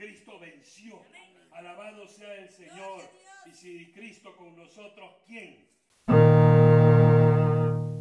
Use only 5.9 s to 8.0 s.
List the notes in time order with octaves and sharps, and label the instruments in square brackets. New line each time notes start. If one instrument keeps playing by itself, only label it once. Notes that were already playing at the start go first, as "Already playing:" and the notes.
[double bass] A#2 D#3